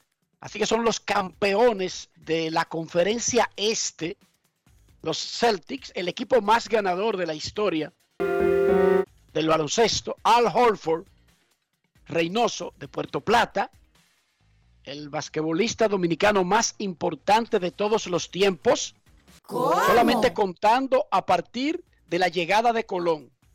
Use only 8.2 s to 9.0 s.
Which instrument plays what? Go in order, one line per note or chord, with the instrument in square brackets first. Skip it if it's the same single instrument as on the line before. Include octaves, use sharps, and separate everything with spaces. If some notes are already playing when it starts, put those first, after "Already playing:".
Already playing: [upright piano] F3 F4 [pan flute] G4
[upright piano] F3 F4
F#3 F#4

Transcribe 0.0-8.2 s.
Así que son los campeones de la conferencia este, los Celtics, el equipo más ganador de la historia